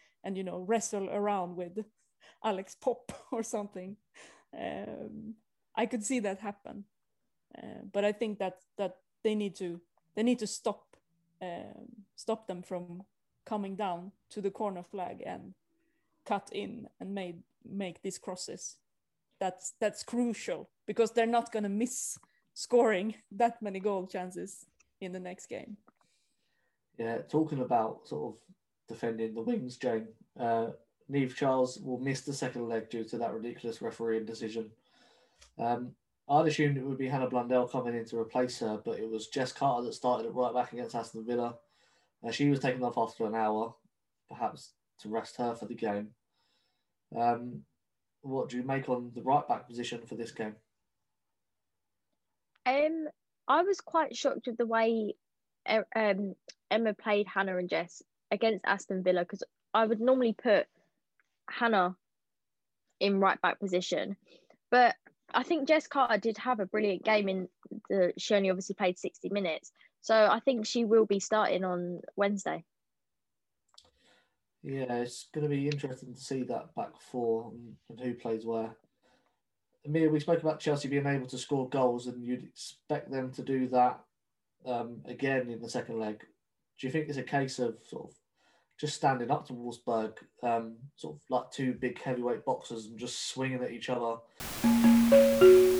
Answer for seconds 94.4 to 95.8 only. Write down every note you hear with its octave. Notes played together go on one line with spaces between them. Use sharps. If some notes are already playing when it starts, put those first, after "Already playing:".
A#3
A#3
C#5
F#4